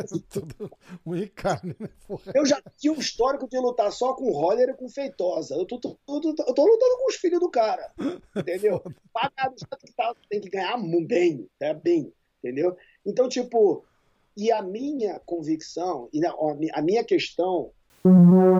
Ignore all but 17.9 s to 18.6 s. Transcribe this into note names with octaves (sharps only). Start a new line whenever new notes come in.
F#3
F3
F#3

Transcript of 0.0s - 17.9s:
Tudo um carne, né? Porra. Eu já tinha um histórico de lutar só com Roller e com Feitosa. Eu tô, tô, tô, tô, tô lutando com os filhos do cara. Entendeu? Pagado, tem que ganhar bem, é bem. Entendeu? Então, tipo, e a minha convicção, e a minha questão,